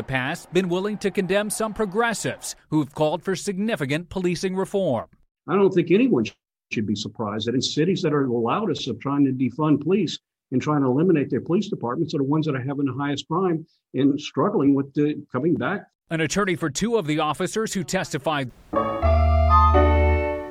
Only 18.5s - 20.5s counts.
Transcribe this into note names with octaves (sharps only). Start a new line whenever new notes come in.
A1 C#5
D#2 E5 F5 D6
A5 C6 D#6
D4 F#4 A4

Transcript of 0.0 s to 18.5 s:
past been willing to condemn some progressives who've called for significant policing reform. I don't think anyone should be surprised that in cities that are the loudest of trying to defund police, and trying to eliminate their police departments are the ones that are having the highest crime and struggling with the coming back an attorney for two of the officers who testified